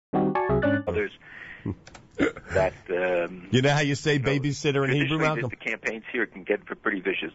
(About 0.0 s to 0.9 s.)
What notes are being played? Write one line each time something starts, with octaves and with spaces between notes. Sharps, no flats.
D#3 G3 C4 D#4 F#4 G4
F#4 D5 G#5 A5 C#6
C2 C3 F#3 G#4 E5
G#2 C#4 D4 D5 F#6 A6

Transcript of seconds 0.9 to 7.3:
others that. Um, You know how you say you know, babysitter in Hebrew, Malcolm? The, the campaigns here can get pretty vicious.